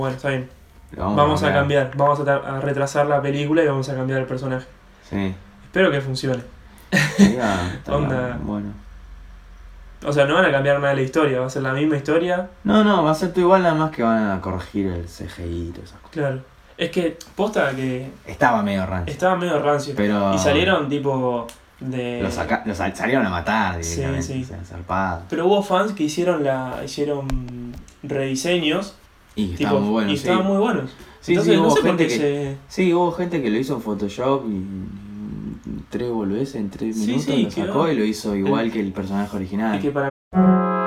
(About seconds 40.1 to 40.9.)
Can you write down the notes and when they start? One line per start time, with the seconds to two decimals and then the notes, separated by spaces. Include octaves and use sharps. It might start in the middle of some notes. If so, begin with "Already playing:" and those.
40.33 F#3 E4 G#4 C5 E5